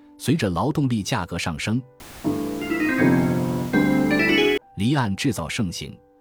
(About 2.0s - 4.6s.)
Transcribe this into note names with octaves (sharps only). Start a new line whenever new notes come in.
G2 E3 A3
F4
E4
D#4
C4
G1 F2 C3 F3 C#4
D2 D3 G3 C4
D4
E4
F#4
G#4